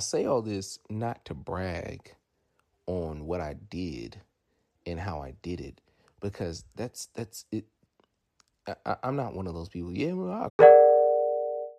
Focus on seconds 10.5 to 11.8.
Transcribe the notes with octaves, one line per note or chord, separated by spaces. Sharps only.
G#4 A#4 D5 F#5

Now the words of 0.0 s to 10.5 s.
say all this not to brag on what I did and how I did it because that's that's it. I, am not one of those people. Yeah, I